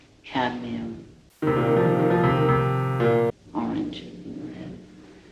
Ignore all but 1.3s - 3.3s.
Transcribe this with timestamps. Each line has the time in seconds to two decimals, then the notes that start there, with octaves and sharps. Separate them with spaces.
1.42 D#3
1.47 C3
1.56 A#2
1.66 D#3
1.76 F3
1.85 D#3
1.99 D#3
2.10 F3
2.24 C3
2.37 D#3
2.49 C3
3.00 A#2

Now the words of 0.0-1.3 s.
cadmium,